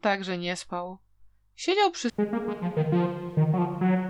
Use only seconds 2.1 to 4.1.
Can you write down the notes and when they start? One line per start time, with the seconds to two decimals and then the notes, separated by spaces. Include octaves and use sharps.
2.18 G#3
2.33 A#3
2.48 G#3
2.62 F3
2.77 D#3
2.92 F3
3.37 D#3
3.53 F#3
3.58 F3
3.81 F#3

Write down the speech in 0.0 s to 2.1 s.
także nie spał. Siedział przy